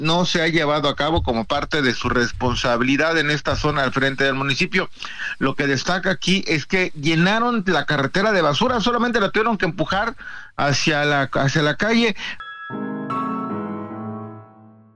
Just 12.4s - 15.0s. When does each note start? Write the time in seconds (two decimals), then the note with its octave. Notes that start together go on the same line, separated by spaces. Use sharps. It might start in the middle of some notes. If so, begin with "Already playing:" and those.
Already playing: E6 G#6
12.70 C3 D#3 G#3
13.10 C3 F#3 A3 C#6 E6
13.49 G#2 E3 G#3
13.90 A2